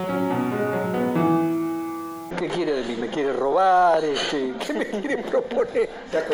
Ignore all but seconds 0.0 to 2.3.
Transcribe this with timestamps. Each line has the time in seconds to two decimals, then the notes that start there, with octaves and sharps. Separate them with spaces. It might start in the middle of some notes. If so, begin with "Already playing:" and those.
Already playing: F#3
0.09 C#4
0.30 B2
0.52 G#3
0.73 F#3
0.94 B3
1.15 E3